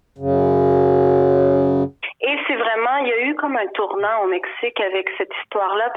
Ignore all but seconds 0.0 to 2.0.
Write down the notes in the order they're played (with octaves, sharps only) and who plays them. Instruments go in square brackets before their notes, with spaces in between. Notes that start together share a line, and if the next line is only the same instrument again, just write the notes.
[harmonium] F#2 C#3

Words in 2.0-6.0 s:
Et c'est vraiment, il y a eu comme un tournant au Mexique avec cette histoire-là